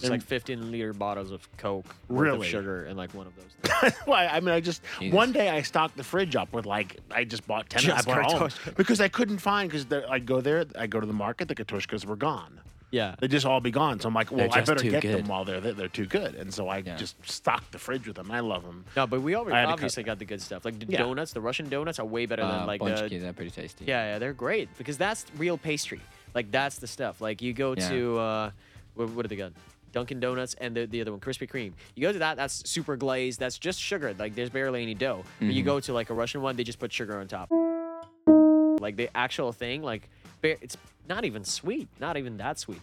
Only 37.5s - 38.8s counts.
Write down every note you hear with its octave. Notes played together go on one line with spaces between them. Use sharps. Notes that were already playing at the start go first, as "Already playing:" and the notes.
Already playing: E4
D#4